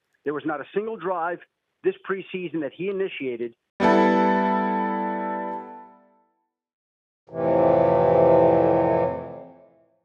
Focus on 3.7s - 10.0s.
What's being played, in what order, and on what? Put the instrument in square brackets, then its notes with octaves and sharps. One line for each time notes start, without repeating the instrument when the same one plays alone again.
[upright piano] G3 B3 E4 A4
[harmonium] F2 A2 C3 E3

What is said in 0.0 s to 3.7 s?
There was not a single drive this preseason that he initiated